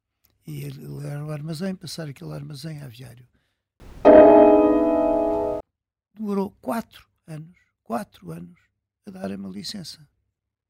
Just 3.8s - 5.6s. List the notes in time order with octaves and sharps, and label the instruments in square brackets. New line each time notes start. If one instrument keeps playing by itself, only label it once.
[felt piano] B3 D4 D#4 G#4 D#5 E5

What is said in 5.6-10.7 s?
Demorou quatro anos, quatro anos, a dar uma licença.